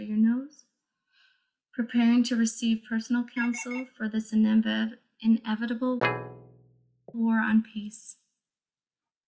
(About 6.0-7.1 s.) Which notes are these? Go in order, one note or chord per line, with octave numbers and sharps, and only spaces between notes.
B1 B2 E3 C4 G#4